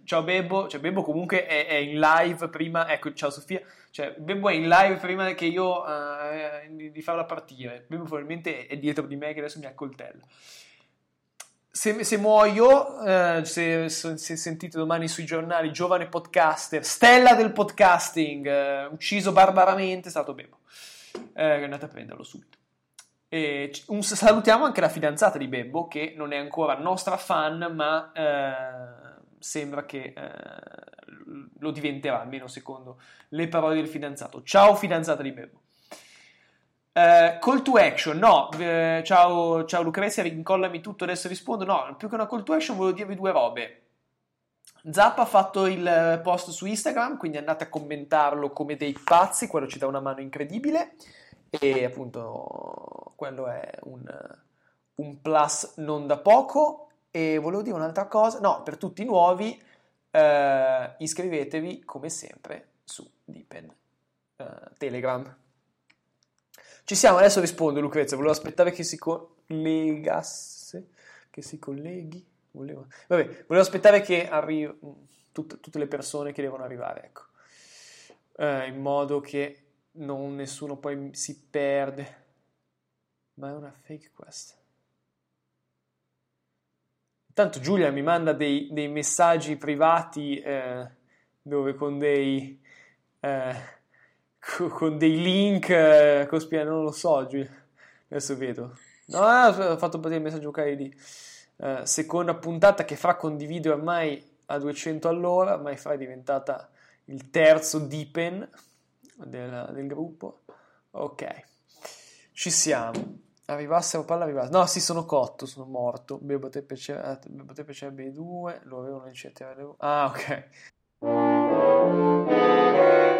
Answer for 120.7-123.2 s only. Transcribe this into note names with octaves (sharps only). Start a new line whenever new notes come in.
A#2 D4
E2 A2 D#3 B3 E4 C#5
F3 D4 A4
D3 F3 G#3 B3 D#4
D#3 F4 F#4 B4 C#5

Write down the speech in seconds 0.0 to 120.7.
Ciao Bebbo, cioè Bebbo comunque è, è in live prima, ecco, ciao Sofia, cioè Bebbo è in live prima che io uh, di, farla partire. Bebbo probabilmente è dietro di me che adesso mi accoltella. Se, se muoio, uh, se, se, se, sentite domani sui giornali, giovane podcaster, stella del podcasting, uh, ucciso barbaramente, è stato Bebbo. andate a prenderlo subito. E un, salutiamo anche la fidanzata di Bebbo, che non è ancora nostra fan, ma eh, sembra che eh, lo diventerà, almeno secondo le parole del fidanzato. Ciao fidanzata di Bebbo. Uh, call to action, no, uh, ciao, ciao Lucrezia, rincollami tutto, adesso rispondo. No, più che una call to action volevo dirvi due robe. Zappa ha fatto il post su Instagram, quindi andate a commentarlo come dei pazzi, quello ci dà una mano incredibile e appunto quello è un, un plus non da poco e volevo dire un'altra cosa, no, per tutti i nuovi eh, iscrivetevi come sempre su Deepen eh, Telegram. Ci siamo, adesso rispondo Lucrezia, volevo aspettare che si collegasse, che si colleghi, volevo, vabbè, volevo aspettare che arrivi tutte, tutte le persone che devono arrivare, ecco, eh, in modo che non nessuno poi si perde. Ma è una fake questa. Intanto Giulia mi manda dei, dei messaggi privati eh, dove con dei, eh, con dei link eh, cospirano, non lo so Giulia, adesso vedo. No, ho fatto partire il messaggio lì. Eh, seconda puntata che fra condivide ormai a 200 all'ora, ormai fra è diventata il terzo Deepen del, del gruppo. Ok, ci siamo. Arrivassero palla arrivassero. No, sì, sono cotto, sono morto. Bebo te piaceva i due, lo avevano eccetera. Ah, ok.